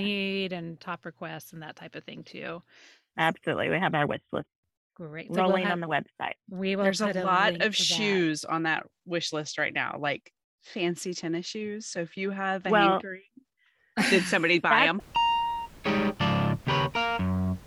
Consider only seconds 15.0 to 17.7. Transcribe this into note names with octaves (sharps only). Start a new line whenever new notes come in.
A#5
G3 G#3 D#4 G4 G#4 C#5
C#2 G#2 F3 F4 D5 A5
D#2 C#3 G4 A#4 B4 C#5
A#4 F5
F#2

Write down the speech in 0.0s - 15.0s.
need and top requests and that type of thing too. Absolutely we have our wish list great rolling we'll have, on the website. we will there's a, a lot of shoes that. on that wish list right now like fancy tennis shoes. So if you have a well, hankering did somebody buy them?